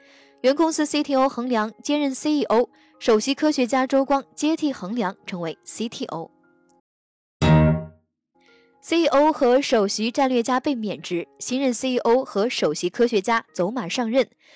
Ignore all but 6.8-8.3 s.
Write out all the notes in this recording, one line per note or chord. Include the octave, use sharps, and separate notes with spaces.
D#2 D#3